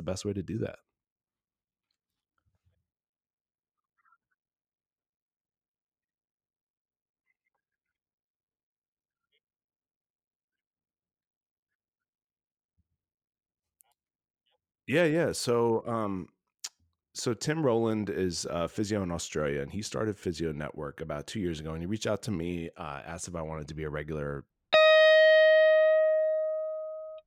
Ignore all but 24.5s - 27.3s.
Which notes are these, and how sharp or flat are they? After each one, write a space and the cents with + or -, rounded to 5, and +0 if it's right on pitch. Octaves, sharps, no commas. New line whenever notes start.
D#5 +15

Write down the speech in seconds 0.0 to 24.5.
best way to do that yeah yeah so um so Tim Rowland is a physio in Australia, and he started Physio Network about two years ago. And he reached out to me, uh, asked if I wanted to be a regular